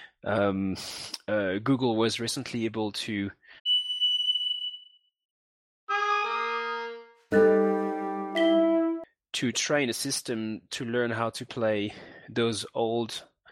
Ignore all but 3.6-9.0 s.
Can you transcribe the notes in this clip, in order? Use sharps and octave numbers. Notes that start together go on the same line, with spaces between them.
F#7
G#4 D#6
A#3
G3 C4 D#4 A4 F#6 A6
E4 E5 B6 G7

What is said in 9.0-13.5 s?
to train a system to learn how to play those old